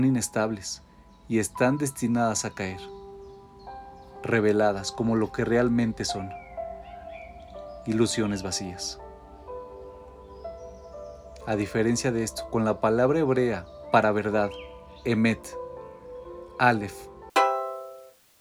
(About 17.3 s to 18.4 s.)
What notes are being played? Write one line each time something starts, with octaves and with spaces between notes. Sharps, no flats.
G4 B4 C5 E5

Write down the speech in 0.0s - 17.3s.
inestables y están destinadas a caer, reveladas como lo que realmente son, ilusiones vacías. A diferencia de esto, con la palabra hebrea para verdad, emet, aleph,